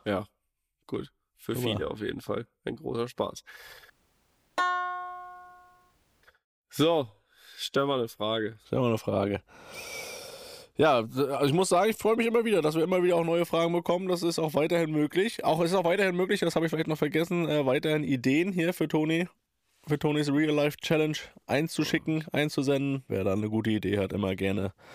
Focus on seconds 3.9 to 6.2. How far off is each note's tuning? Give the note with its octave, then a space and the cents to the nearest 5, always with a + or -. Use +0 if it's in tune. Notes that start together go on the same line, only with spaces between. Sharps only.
F#4 -45